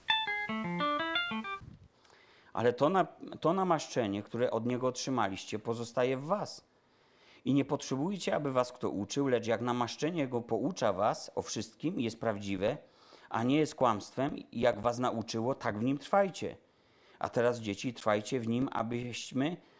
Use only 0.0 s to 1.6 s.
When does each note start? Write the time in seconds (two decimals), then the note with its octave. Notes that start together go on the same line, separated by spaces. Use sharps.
0.10 A5
0.27 G#4
0.49 A3
0.64 F3
0.80 D4
0.99 E4
1.15 F5
1.31 A3
1.44 G4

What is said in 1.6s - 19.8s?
ale to, na, to namaszczenie, które od Niego otrzymaliście, pozostaje w Was. I nie potrzebujcie, aby Was kto uczył, lecz jak namaszczenie Jego poucza Was o wszystkim jest prawdziwe, a nie jest kłamstwem, i jak Was nauczyło, tak w nim trwajcie. A teraz, dzieci, trwajcie w nim, abyśmy,